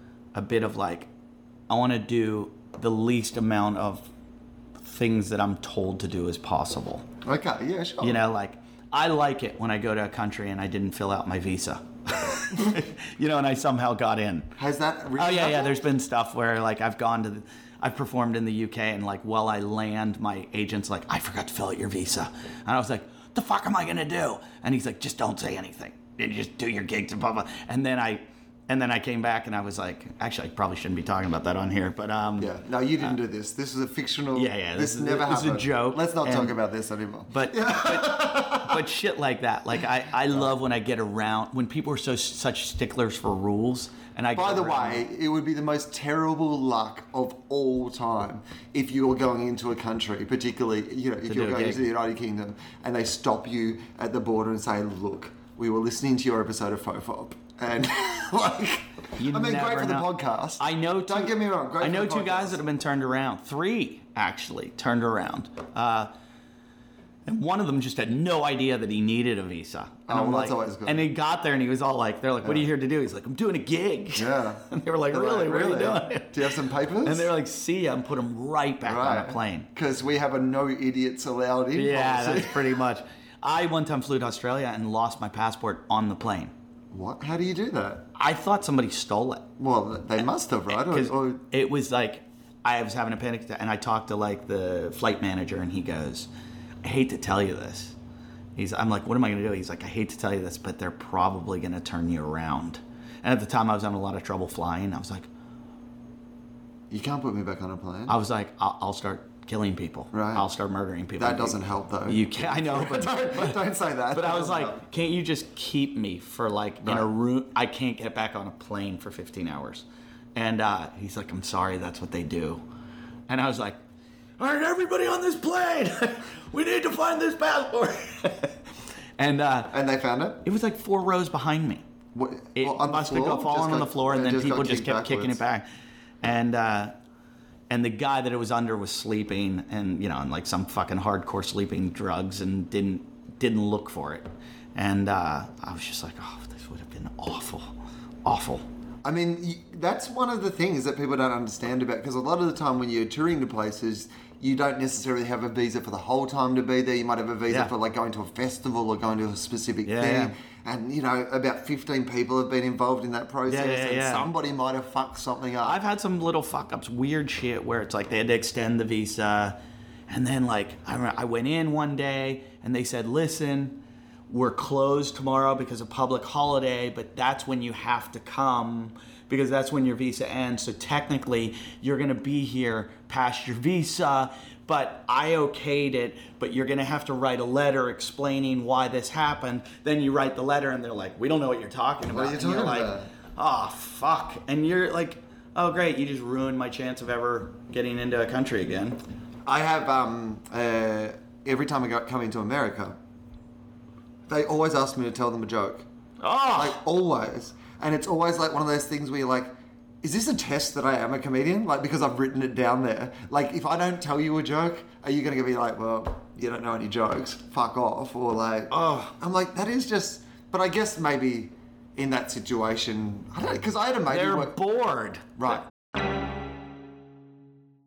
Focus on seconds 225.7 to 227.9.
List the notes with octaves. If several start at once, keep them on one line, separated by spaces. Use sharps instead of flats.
C#2 C#3 G3 B6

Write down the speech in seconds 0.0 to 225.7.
a bit of like, I want to do the least amount of things that I'm told to do as possible. Okay, yeah, sure. You know, like I like it when I go to a country and I didn't fill out my visa. you know, and I somehow got in. Has that? Oh yeah, yeah. happened? There's been stuff where like I've gone to, the, I've performed in the UK and like while I land, my agent's like, I forgot to fill out your visa, and I was like, the fuck am I gonna do? And he's like, just don't say anything. You just do your gigs and blah blah. And then I, and then I came back and I was like, actually, I probably shouldn't be talking about that on here, but um, Yeah. No, you didn't do this. This is a fictional. Yeah, yeah, This, this is- never this is a joke, Let's not and- talk about this anymore. But, but but shit like that. Like I, I love when I get around when people are so such sticklers for rules. And I By the around- way, it would be the most terrible luck of all time if you were going into a country, particularly, you know, if you're going to the United Kingdom and they stop you at the border and say, look, we were listening to your episode of Fofop. And, like, You I mean, great for the know. podcast. I know. Don't get me wrong. Great I know two guys that have been turned around. Three actually turned around. Uh, and one of them just had no idea that he needed a visa. And Oh, I'm that's like- always good. And he got there and he was all like, "They're like, what are you here to do?" He's like, "I'm doing a gig." Yeah. and they were like, "Really? like, What are you "Really? doing?" Do you have some papers? And they were like, "See ya," and put him right back on a plane. Because we have a no idiots allowed in Yeah, policy. that's pretty much. I one time flew to Australia and lost my passport on the plane. What? How do you do that? I thought somebody stole it. Well, they must have, right? Or, or, it was like I was having a panic attack, and I talked to like the flight manager, and he goes, "I hate to tell you this." He's, I'm like, "What am I going to do?" He's like, "I hate to tell you this, but they're probably going to turn you around." And at the time, I was having a lot of trouble flying. I was like, you can't put me back on a plane. I was like, I'll, I'll start killing people. Right. I'll start murdering people. that doesn't help, though. You can't. I know, but don't, don't say that. But That I was doesn't like, help. can't you just keep me for like in Right. a room? I can't get back on a plane for 15 hours. And uh, he's like, I'm sorry, that's what they do. And I was like, all right, everybody on this plane, we need to find this passport. and uh, And they found it. it was like four rows behind me. What, It well, on must have got fallen on the floor, and then people just kept kicking it back. And uh, and the guy that it was under was sleeping, and you know, on like some fucking hardcore sleeping drugs, and didn't didn't look for it. And uh, I was just like, oh, this would have been awful, awful. I mean, that's one of the things that people don't understand about because a lot of the time when you're touring to places, you don't necessarily have a visa for the whole time to be there. You might have a visa Yeah. for like going to a festival or going to a specific Yeah, thing. yeah. And you know, about 15 people have been involved in that process, and somebody might have fucked something up. I've had some little fuck ups, weird shit where it's like they had to extend the visa, and then like I remember I went in one day and they said, "Listen, we're closed tomorrow because of public holiday, but that's when you have to come because that's when your visa ends. So technically, you're gonna be here past your visa." But I okayed it, but you're gonna have to write a letter explaining why this happened. Then you write the letter, and they're like, "We don't know what you're talking about." What are you And you're talking like, about? oh fuck and you're like oh great you just ruined my chance of ever getting into a country again I have um, uh, every time I go, come into America, they always ask me to tell them a joke. oh like always and it's always like one of those things where you're like is this a test that I am a comedian? Like because I've written it down there. Like if I don't tell you a joke, are you going to be like, well, you don't know any jokes, fuck off, or like, Oh. I'm like that is just. But I guess maybe in that situation, I don't because I had a mate. they're bored Right.